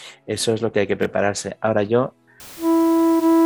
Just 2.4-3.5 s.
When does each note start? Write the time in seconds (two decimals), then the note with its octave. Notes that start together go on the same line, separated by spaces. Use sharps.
2.59 E4
3.20 E4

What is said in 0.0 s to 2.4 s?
Eso es lo que hay que prepararse. Ahora yo